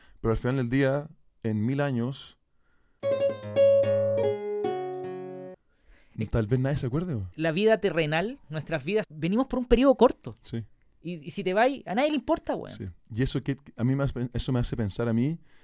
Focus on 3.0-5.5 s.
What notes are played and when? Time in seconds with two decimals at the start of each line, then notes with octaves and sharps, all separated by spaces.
3.03 G#2 C#5
3.11 C5
3.20 C#5
3.29 C5
3.43 G#2
3.56 C#5
3.83 G#2 C#5
4.17 A#4
4.23 G#3 G#4
4.64 C#3 F#4
5.04 F#3